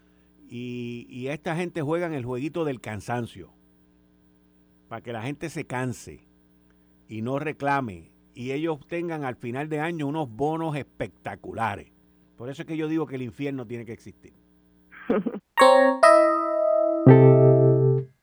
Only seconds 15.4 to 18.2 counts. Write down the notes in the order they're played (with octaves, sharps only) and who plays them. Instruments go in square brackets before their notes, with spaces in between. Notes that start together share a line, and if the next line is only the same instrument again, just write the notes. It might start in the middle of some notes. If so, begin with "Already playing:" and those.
[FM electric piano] C4 C#5 A#5
E4 D#5 E5
[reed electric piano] C3 G4 A4